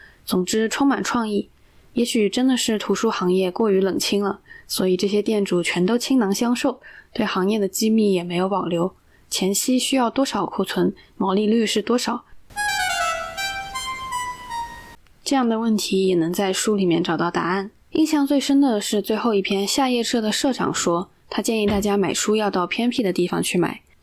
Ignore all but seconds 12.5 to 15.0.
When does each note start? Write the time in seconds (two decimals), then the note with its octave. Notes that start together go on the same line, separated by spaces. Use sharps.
12.57 G#5
12.68 G5
12.79 F#5
12.89 F5
13.00 E5
13.37 G5
13.75 C6
14.12 B5
14.50 A#5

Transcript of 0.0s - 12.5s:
总之充满创意。也许真的是图书行业过于冷清了，所以这些店主全都倾囊相授，对行业的机密也没有保留。前期需要多少库存，毛利率是多少，